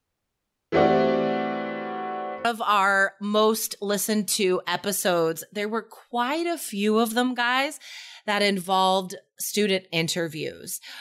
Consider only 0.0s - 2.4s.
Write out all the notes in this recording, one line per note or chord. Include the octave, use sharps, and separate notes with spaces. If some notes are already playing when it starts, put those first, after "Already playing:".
E3 G3 A3 C4 F#4 D5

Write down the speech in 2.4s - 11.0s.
of our most listened to episodes, there were quite a few of them, guys, that involved student interviews.